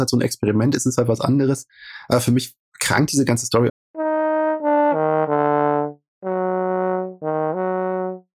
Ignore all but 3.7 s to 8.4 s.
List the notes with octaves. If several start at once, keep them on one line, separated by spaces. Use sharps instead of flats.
D#4
D4
D#3
D3
F#3
D#3
F#3